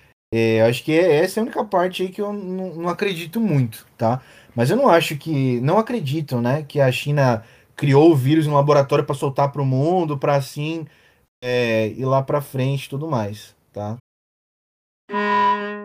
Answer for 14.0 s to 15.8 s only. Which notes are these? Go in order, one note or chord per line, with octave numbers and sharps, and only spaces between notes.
G#3 B5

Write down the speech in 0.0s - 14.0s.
É, acho que é, essa é a única parte aí que eu não, acredito muito, tá? Mas eu não acho que. Não acredito, né? Que a China criou o vírus no laboratório para soltar para o mundo, para assim é, ir lá para frente e tudo mais, tá?